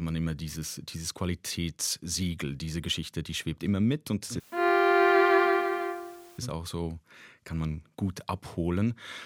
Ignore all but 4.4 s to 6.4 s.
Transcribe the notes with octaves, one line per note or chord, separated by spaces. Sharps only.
F4 G4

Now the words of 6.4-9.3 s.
ist auch so, kann man gut abholen.